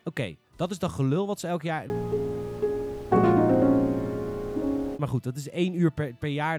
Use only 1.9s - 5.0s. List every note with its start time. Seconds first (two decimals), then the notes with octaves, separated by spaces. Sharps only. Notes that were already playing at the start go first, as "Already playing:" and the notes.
Already playing: A#2 F3 G#4
2.12 G#4
2.62 G#4
3.11 A#2 F3 G#3 F#4
3.24 F4
3.37 D#4
3.49 C4
3.62 C#4
4.56 D#4
4.62 C#4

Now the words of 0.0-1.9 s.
Oké, Dat is dan gelul wat ze elk jaar...